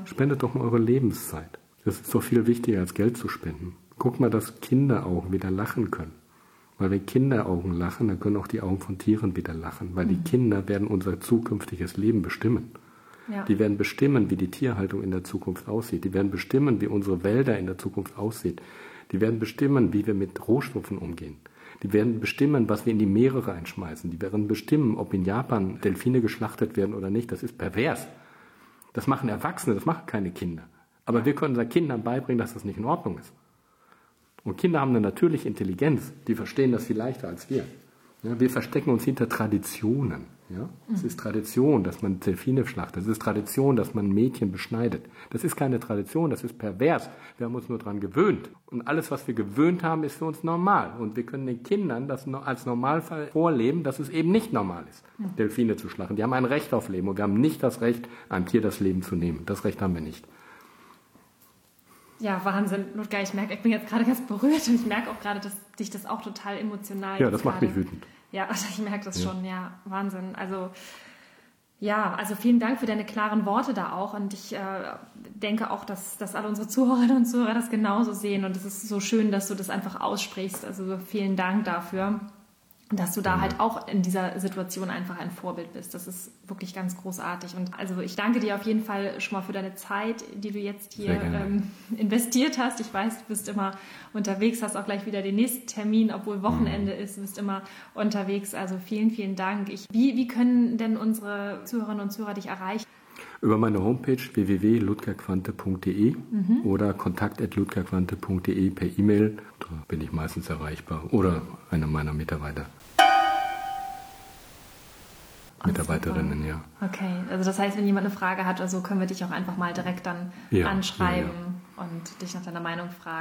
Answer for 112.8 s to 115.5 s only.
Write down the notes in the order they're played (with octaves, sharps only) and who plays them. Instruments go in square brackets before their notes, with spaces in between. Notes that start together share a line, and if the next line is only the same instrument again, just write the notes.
[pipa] D#5 F#5 G5